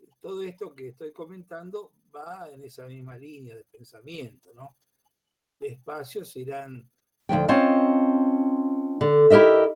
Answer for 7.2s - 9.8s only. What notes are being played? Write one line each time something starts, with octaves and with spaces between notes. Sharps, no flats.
D2 G2 F3 G5
C4 C#4 F4 D#5 A5
D3
E4 G4 A#4 D#5 E5